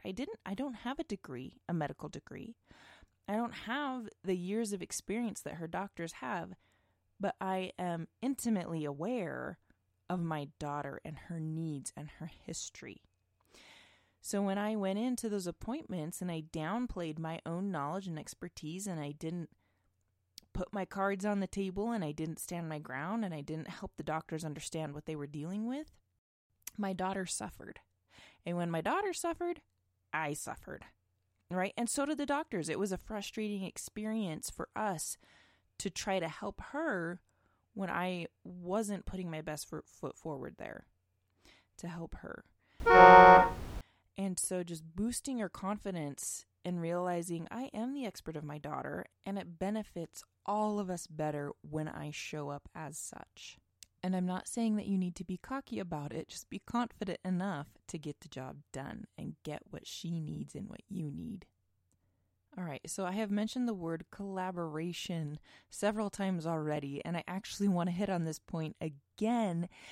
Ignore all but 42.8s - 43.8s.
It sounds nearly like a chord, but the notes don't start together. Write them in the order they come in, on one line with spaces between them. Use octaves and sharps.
A#4 F#4 F#3 F3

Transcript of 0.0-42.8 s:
I didn't I don't have a degree, a medical degree. I don't have the years of experience that her doctors have, but I am intimately aware of my daughter and her needs and her history. So when I went into those appointments and I downplayed my own knowledge and expertise and I didn't put my cards on the table and I didn't stand my ground and I didn't help the doctors understand what they were dealing with, my daughter suffered. And when my daughter suffered, I suffered right? And so did the doctors. It was a frustrating experience for us to try to help her when I wasn't putting my best foot forward there to help her.